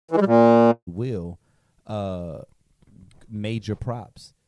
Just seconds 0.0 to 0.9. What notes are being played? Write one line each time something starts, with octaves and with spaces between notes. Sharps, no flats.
E3
G#3
G3
A#2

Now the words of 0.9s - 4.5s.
Will uh major props,